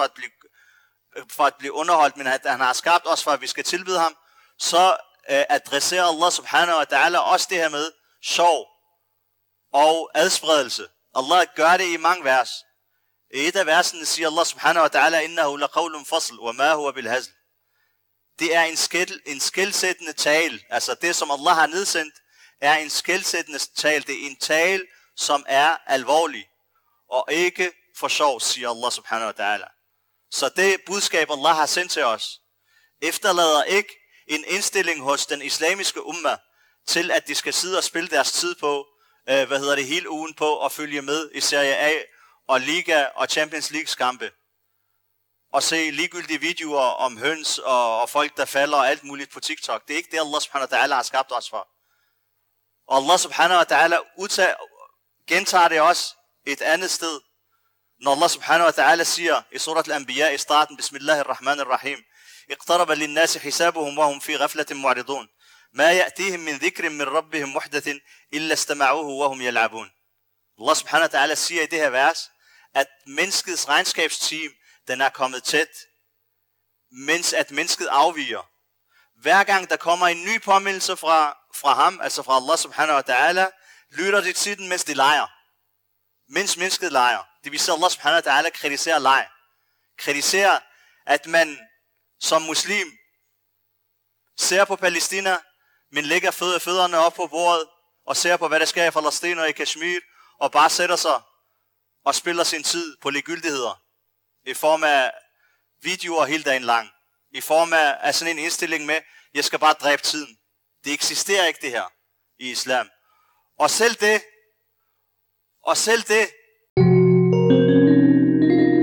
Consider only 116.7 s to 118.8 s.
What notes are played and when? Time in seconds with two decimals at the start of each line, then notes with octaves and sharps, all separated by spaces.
116.77 C3 F3 F#4
117.33 A#4
117.50 C4
117.68 C#4
117.87 D#4
118.42 D#4
118.50 F4
118.58 D#4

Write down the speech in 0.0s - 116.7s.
at blive, for at blive underholdt, men at han har skabt os for, at vi skal tilbyde ham, så øh, adresserer Allah subhanahu wa ta'ala også det her med sorg og adspredelse. Allah gør det i mange vers. I et af versene siger Allah subhanahu wa ta'ala, innahu laqawlun fasl, wa ma huwa bil hazl. Det er en, skil, en skilsættende tale. Altså det, som Allah har nedsendt, er en skilsættende tale. Det er en tale, som er alvorlig. Og ikke for sjov, siger Allah subhanahu wa ta'ala. Så det budskab, Allah har sendt til os, efterlader ikke en indstilling hos den islamiske umma til, at de skal sidde og spille deres tid på, øh, hvad hedder det, hele ugen på at følge med i Serie A og Liga og Champions League-skampe. Og se ligegyldige videoer om høns og, og folk, der falder og alt muligt på TikTok. Det er ikke det, Allah subhanahu wa ta'ala har skabt os for. Og Allah subhanahu wa ta'ala gentager det også et andet sted. Når Allah subhanahu wa ta'ala siger i surat al-Anbiya i starten, Bismillahirrahmanirrahim, اقترب للناس حسابهم وهم في غفلة معرضون ما يأتيهم من ذكر من ربهم محدث إلا استمعوه وهم يلعبون Allah subhanahu wa ta'ala siger i det her vers, at menneskets regnskabsteam, den er kommet tæt, mens at mennesket afviger. Hver gang der kommer en ny påmindelse fra, fra ham, altså fra Allah subhanahu wa ta'ala, lytter de til den, mens de leger. Mens mennesket leger. Det vil sige, Allah subhanahu wa ta'ala kritiserer leg. Kritiserer, at man som muslim ser på Palæstina, men lægger fødderne op på bordet og ser på, hvad der sker i Palæstina og i Kashmir, og bare sætter sig og spiller sin tid på ligegyldigheder i form af videoer hele dagen lang. I form af, af sådan en indstilling med, jeg skal bare dræbe tiden. Det eksisterer ikke det her i islam. Og selv det, og selv det,